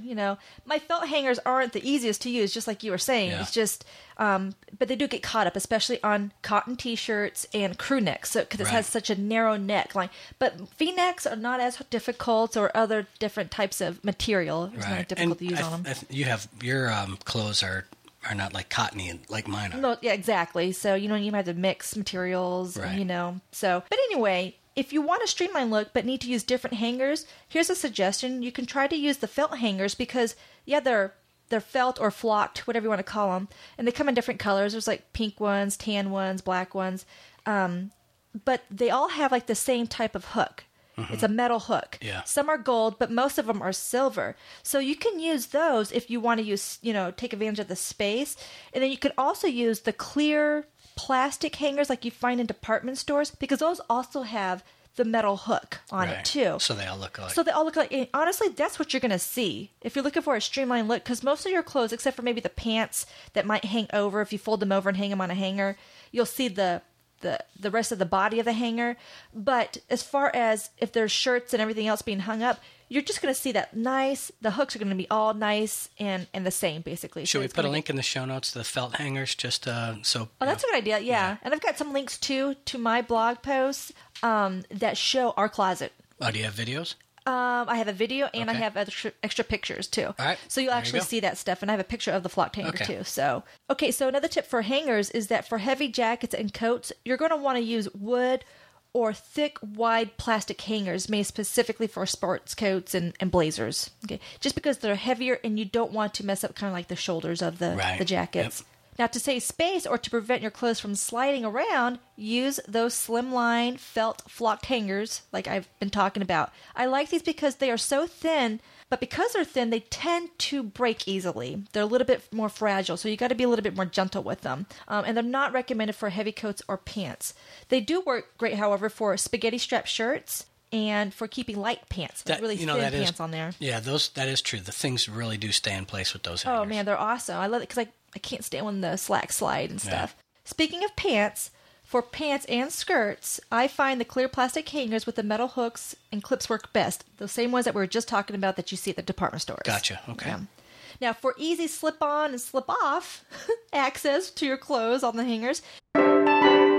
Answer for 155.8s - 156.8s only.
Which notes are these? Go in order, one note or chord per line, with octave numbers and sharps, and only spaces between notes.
D4 G4 C5 E5
A5
D4 G4 C5 B5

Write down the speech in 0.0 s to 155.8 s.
You know, my felt hangers aren't the easiest to use, just like you were saying. Yeah. It's just, um, but they do get caught up, especially on cotton t-shirts and crew necks, so because it Right. has such a narrow neckline. But V-necks are not as difficult, or other different types of material. It's not difficult and to use I, on them. Th- you have your um, clothes are are not like cottony like mine are. No, yeah, exactly. So you know, you might have to mix materials, Right. you know. So, but anyway, if you want a streamlined look but need to use different hangers, here's a suggestion: you can try to use the felt hangers because yeah, they're they're felt or flocked, whatever you want to call them, and they come in different colors. There's like pink ones, tan ones, black ones, um, but they all have like the same type of hook. It's a metal hook. Yeah. Some are gold, but most of them are silver. So you can use those if you want to use, you know, take advantage of the space. And then you can also use the clear plastic hangers like you find in department stores because those also have the metal hook on Right. it too. So they all look alike. So they all look like. honestly, that's what you're going to see if you're looking for a streamlined look. Because most of your clothes, except for maybe the pants that might hang over, if you fold them over and hang them on a hanger, you'll see the the the rest of the body of the hanger. But as far as if there's shirts and everything else being hung up, you're just going to see that nice. The hooks are going to be all nice and and the same basically. Should So we put a link in the show notes to the felt hangers just uh, so? Oh, that's a good idea. Yeah. and I've got some links too to my blog posts um, that show our closet. Oh, do you have videos? Um, I have a video and I have extra, extra pictures too. Right. So you'll There actually go. see that stuff, and I have a picture of the flocked hanger Okay. too. So okay, so another tip for hangers is that for heavy jackets and coats, you're going to want to use wood or thick, wide plastic hangers made specifically for sports coats and, and blazers. Okay, just because they're heavier and you don't want to mess up kind of like the shoulders of the Right. the jackets. Yep. Now, to save space or to prevent your clothes from sliding around, use those slimline felt flocked hangers like I've been talking about. I like these because they are so thin, but because they're thin, they tend to break easily. They're a little bit more fragile, so you got to be a little bit more gentle with them. Um, and they're not recommended for heavy coats or pants. They do work great, however, for spaghetti strap shirts and for keeping light pants, That- really you know, thin that is- pants on there. Yeah, those that is true. The things really do stay in place with those hangers. Oh man, they're awesome. I love it because I, I can't stand when the slack slide and stuff. Speaking of pants, for pants and skirts, I find the clear plastic hangers with the metal hooks and clips work best. The same ones that we were just talking about that you see at the department stores. Gotcha. Okay. Now, for easy slip on and slip off access to your clothes on the hangers,